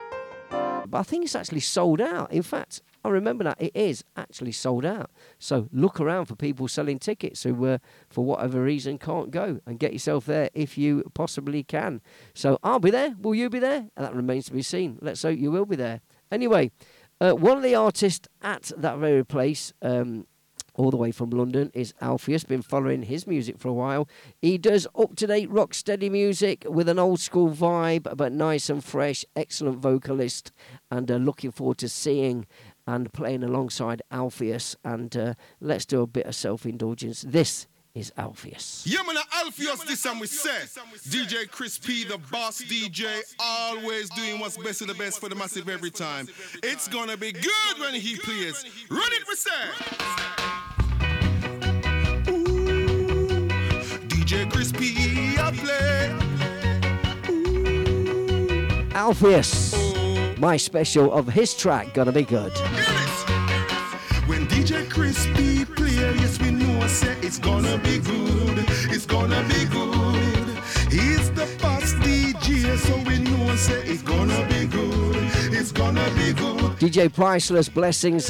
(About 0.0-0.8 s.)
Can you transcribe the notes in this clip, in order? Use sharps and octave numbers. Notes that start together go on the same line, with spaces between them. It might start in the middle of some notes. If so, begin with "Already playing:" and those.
Already playing: G#4 A#4
C5
C5
D3 G3 C4 F4 D5